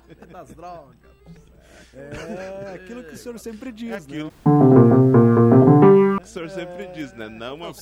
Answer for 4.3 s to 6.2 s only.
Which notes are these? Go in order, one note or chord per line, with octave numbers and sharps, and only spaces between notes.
D3
C3
C3
A#2
C3
A#2
A#2
C3
C3
D3
G3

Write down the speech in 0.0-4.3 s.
das drogas. É aquilo que o senhor sempre diz, É aquilo né?